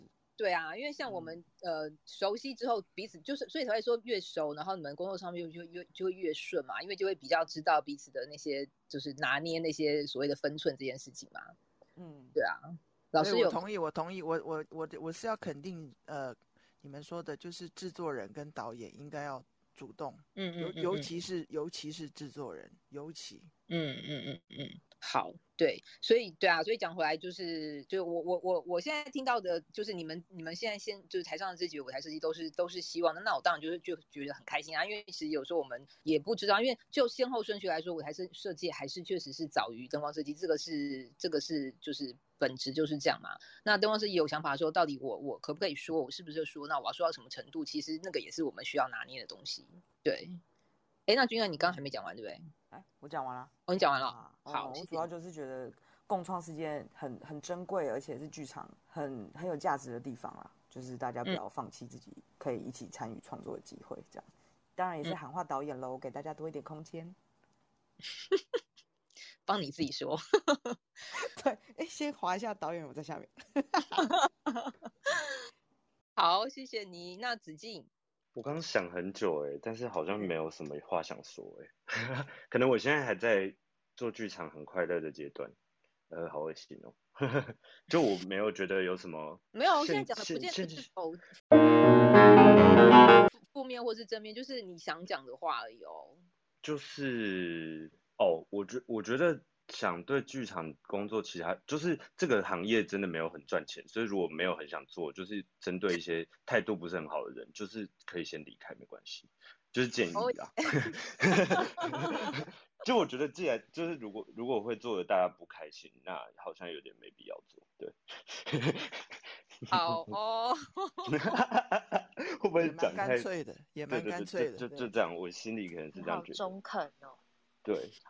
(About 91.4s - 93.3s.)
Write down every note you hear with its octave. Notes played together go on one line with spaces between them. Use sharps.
A#2 D#4
B2
G#2 G#3
F2
G#3
F#2
A#2 F#3
B2
A#2 F#3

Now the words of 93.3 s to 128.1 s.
负面或是正面，就是你想讲的话而已哦。就是哦，我觉我觉得想对剧场工作，其实就是这个行业真的没有很赚钱，所以如果没有很想做，就是针对一些态度不是很好的人，就是可以先离开，没关系。就是建议啊，就我觉得，既然就是如果如果会做的大家不开心，那好像有点没必要做。对，好哦，会不会讲太干脆的？也蛮干脆的，就就这样，我心里可能是这样觉得。中肯哦，对，